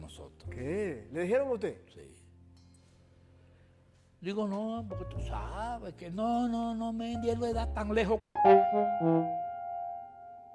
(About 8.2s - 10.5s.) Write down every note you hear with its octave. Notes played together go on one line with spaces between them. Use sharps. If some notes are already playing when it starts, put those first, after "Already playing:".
G#5
G3 F5 G5
G#3
E3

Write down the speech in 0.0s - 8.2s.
nosotros? ¿Qué? ¿Le dijeron a usted? Sí. Digo, no, porque tú sabes que no, no, no, Mendy, él lo da tan lejos